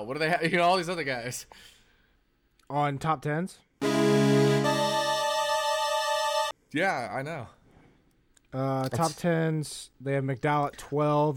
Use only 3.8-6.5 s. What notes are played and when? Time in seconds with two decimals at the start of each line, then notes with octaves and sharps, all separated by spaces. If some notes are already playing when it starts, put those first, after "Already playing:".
3.82 C#3 G#3 E4
4.64 D5 D#5 A5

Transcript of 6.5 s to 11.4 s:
Yeah, I know. uh, top tens, they have McDowell at 12.